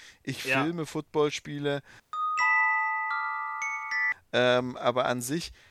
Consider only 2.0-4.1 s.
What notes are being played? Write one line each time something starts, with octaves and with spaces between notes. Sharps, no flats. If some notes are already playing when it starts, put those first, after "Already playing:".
D#6
A5 B5 B6 E7
D6 F6
C#7
A6 B6